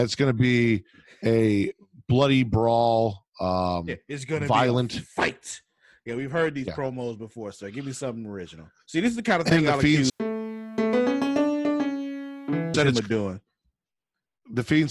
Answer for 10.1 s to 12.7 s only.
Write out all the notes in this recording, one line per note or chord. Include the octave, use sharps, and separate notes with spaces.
A3
A3
B3
C#4
C#4
D4
D4
C#4
D3
E3